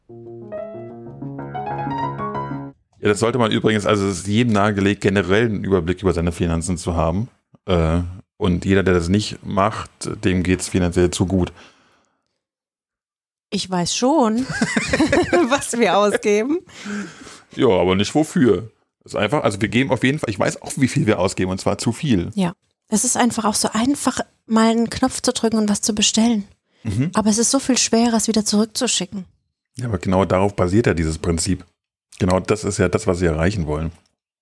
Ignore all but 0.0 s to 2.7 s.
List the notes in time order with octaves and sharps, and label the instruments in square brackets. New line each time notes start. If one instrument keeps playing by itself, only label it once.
[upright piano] A#2
A#2
G#3
D#5
G#3 E5
A#2
A#2
C#2
C#3
C#2
G#3 F#5
G#5
C#2
G#5
C#3 A#5
A#5
C#2 B5
G#3 C#6
C#2 B5
C#3